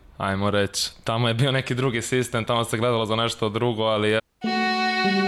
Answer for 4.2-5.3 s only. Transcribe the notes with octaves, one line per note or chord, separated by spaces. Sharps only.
A3 F#4
G3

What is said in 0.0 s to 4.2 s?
ajmo reći, tamo je bio neki drugi sistem, tamo se gledalo za nešto drugo, ali